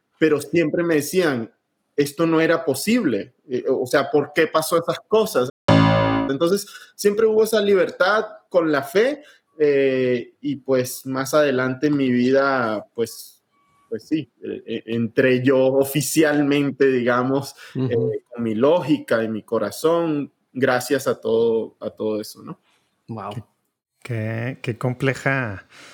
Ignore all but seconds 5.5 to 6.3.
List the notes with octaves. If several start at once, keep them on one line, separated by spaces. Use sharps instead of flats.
A1